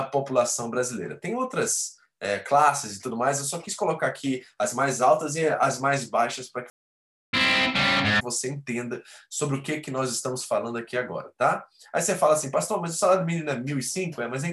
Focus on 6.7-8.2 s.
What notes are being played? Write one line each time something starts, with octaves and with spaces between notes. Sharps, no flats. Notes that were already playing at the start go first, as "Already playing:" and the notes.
C4 E4
C#3 G3
G#2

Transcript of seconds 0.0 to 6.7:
população brasileira. Tem outras é, classes e tudo mais, eu só quis colocar aqui as mais altas e as mais baixas para que